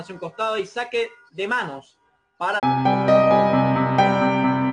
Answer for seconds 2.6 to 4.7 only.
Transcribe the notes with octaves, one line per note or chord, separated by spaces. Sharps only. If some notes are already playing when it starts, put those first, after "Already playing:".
C3 G#5
G3 G5
G3 D#5
G3 G#5
C3
C3
G3 G5
C3
C3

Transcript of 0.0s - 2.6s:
hacia un costado y saque de manos para